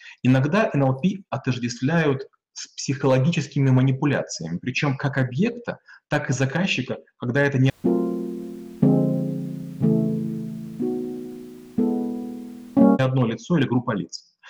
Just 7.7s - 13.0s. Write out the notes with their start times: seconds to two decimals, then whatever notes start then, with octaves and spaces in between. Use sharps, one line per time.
7.84 F#3 A3 C4 F4 A#4
8.82 D3 F3 G#3 C4
9.81 C#3 E3 A3
10.80 B3 D#4 F#4
11.78 G#3 B3 E4 A4
12.77 G3 A#3 C#4